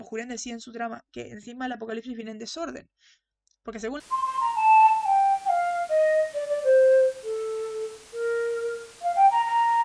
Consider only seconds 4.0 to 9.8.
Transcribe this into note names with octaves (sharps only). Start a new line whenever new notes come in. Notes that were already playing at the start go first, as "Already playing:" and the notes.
C6
C6
A#5
A5
A5
G5
G5
F5
D#5
D5
D5
C5
A4
A#4
F5
G5
A#5
A#5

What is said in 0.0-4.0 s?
Julián decía en su drama, que encima el Apocalipsis viene en desorden. Porque según